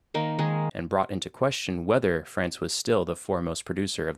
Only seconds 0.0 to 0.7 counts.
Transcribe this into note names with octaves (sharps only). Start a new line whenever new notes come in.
D#3 A#3 D#4
D#3 G#3 G#4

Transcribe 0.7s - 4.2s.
and brought into question whether France was still the foremost producer of